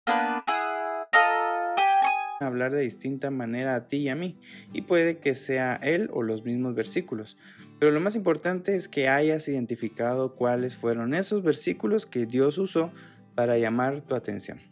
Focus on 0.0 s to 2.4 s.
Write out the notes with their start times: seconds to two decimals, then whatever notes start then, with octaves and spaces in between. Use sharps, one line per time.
0.07 A#3 B3 D4 B4
0.47 E4 G#4 F#5
1.13 F4 A4 D#5 A#5
1.77 G4 G5 G#5
2.02 G#5 C#6 D#6